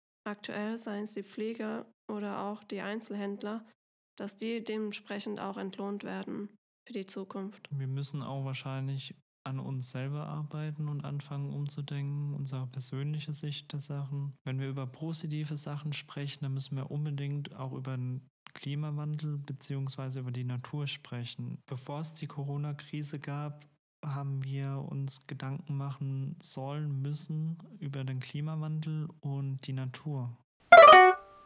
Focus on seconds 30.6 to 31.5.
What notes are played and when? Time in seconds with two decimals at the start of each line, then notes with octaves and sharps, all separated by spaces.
30.72 F5
30.77 E5
30.82 D5
30.87 D#5
30.92 F#4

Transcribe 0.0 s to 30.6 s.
aktuell seien es die Pfleger oder auch die Einzelhändler, dass die dementsprechend auch entlohnt werden für die Zukunft. Wir müssen auch wahrscheinlich an uns selber arbeiten und anfangen umzudenken, unsere persönliche Sicht der Sachen. Wenn wir über positive Sachen sprechen, dann müssen wir unbedingt auch über den Klimawandel bzw. über die Natur sprechen. Bevor es die Corona-Krise gab, haben wir uns Gedanken machen sollen müssen über den Klimawandel und die Natur.